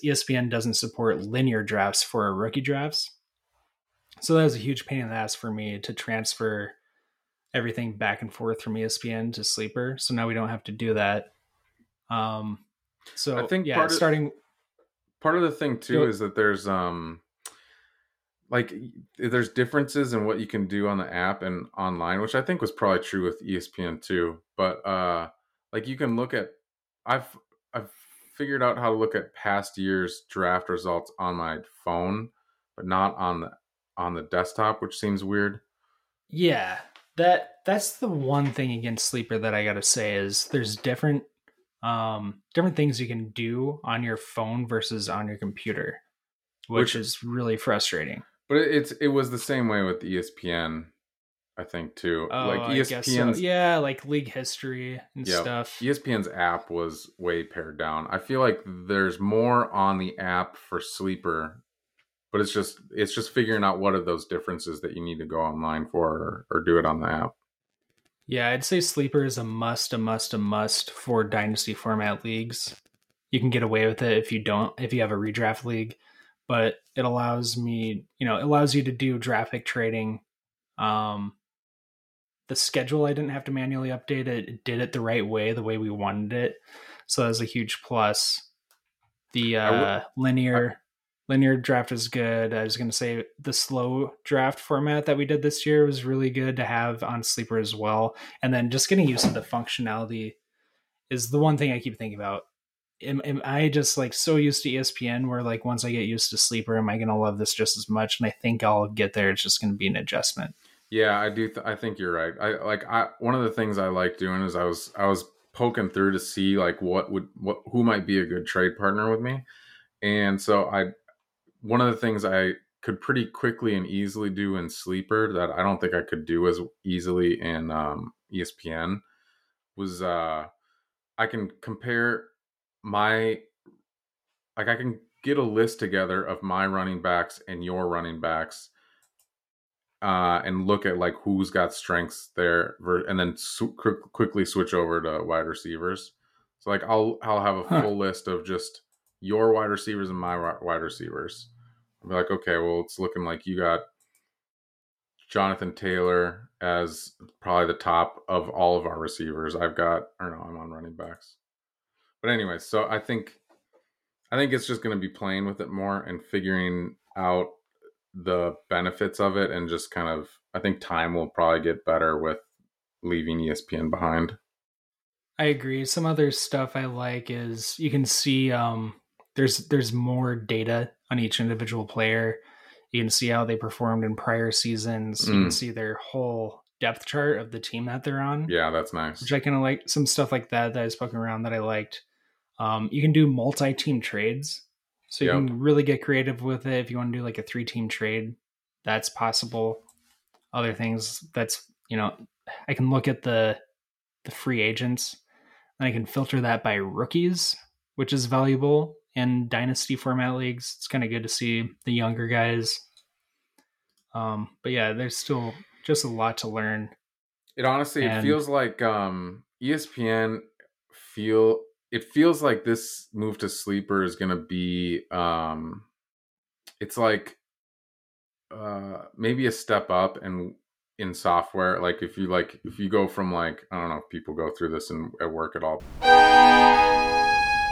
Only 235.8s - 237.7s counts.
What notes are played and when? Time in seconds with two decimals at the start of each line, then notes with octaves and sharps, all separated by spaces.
236.03 B3 D#4 G#4 G5
236.74 G#5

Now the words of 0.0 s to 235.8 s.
ESPN doesn't support linear drafts for rookie drafts. So that was a huge pain in the ass for me to transfer everything back and forth from ESPN to Sleeper. So now we don't have to do that. Um, so I think yeah, part of- starting part of the thing too is that there's um like there's differences in what you can do on the app and online which i think was probably true with espn too but uh like you can look at i've i've figured out how to look at past years draft results on my phone but not on the on the desktop which seems weird Yeah, that that's the one thing against sleeper that I gotta say is there's different um, different things you can do on your phone versus on your computer, which, which is really frustrating. But it's it was the same way with ESPN, I think too. Oh, like ESPN, so. yeah, like league history and yep. stuff. ESPN's app was way pared down. I feel like there's more on the app for sleeper, but it's just it's just figuring out what are those differences that you need to go online for or, or do it on the app. Yeah, I'd say sleeper is a must, a must, a must for dynasty format leagues. You can get away with it if you don't if you have a redraft league but it allows me, you know, it allows you to do draft trading. Um, the schedule I didn't have to manually update it. It did it the right way, the way we wanted it. So that was a huge plus. The uh, linear linear draft is good. I was going to say the slow draft format that we did this year was really good to have on sleeper as well. And then just getting used to the functionality is the one thing I keep thinking about am, am I just like so used to ESPN where like once I get used to sleeper, am I going to love this just as much? And I think I'll get there. It's just going to be an adjustment. Yeah, I do. Th- I think you're right. I like. I one of the things I like doing is I was I was poking through to see like what would what who might be a good trade partner with me, and so I one of the things I could pretty quickly and easily do in sleeper that I don't think I could do as easily in um, ESPN was uh, I can compare my like I can get a list together of my running backs and your running backs uh, and look at like who's got strengths there and then su- quickly switch over to wide receivers. So like I'll I'll have a full huh. list of just your wide receivers and my wide receivers. I'll be like, okay, well, it's looking like you got Jonathan Taylor as probably the top of all of our receivers. I've got, I don't know, I'm on running backs. But anyway, so I think I think it's just going to be playing with it more and figuring out the benefits of it and just kind of I think time will probably get better with leaving ESPN behind. I agree. Some other stuff I like is you can see um there's there's more data on each individual player. You can see how they performed in prior seasons. You can mm. see their whole depth chart of the team that they're on. Yeah, that's nice. Which I kind of like some stuff like that that I was poking around that I liked. Um, you can do multi-team trades, so you yep. can really get creative with it. If you want to do like a three-team trade, that's possible. Other things that's you know, I can look at the the free agents, and I can filter that by rookies, which is valuable in dynasty format leagues. It's kind of good to see the younger guys. Um, but yeah, there's still just a lot to learn. It honestly and, it feels like um, ESPN feel it feels like this move to sleeper is going to be um it's like uh maybe a step up and in software. Like if you like if you go from like i don't know if people go through this in, at work at all